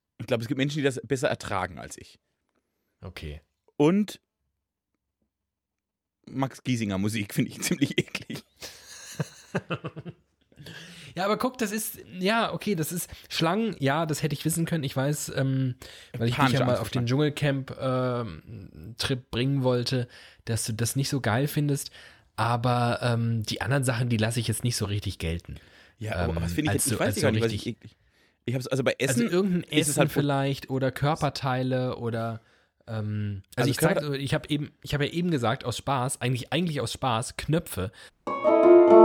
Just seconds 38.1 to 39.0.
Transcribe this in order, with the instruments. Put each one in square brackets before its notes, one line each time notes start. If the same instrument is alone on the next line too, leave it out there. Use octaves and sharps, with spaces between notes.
[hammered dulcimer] C#5
E4 A4 C#5 D#5
F4
F3 A3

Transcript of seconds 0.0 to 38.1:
Ich glaube, es gibt Menschen, die das besser ertragen als ich. Okay. Und Max Giesinger Musik finde ich ziemlich eklig. Ja, aber guck, das ist, ja, okay, das ist Schlangen, ja, das hätte ich wissen können. Ich weiß, ähm, weil ich dich Panische ja mal Angst auf den Dschungelcamp-Trip bringen wollte, dass du das nicht so geil findest. Aber ähm, die anderen Sachen, die lasse ich jetzt nicht so richtig gelten. Ja, aber Ähm, was finde ich jetzt? Ich so- als weiß so gar nicht, was richtig- ich eklig. Ich habe also bei Essen. also irgendein es Essen halt- vielleicht oder Körperteile oder ähm, also, Also ich Körper- ich habe eben, ich habe ja eben gesagt aus Spaß, eigentlich eigentlich aus Spaß Knöpfe,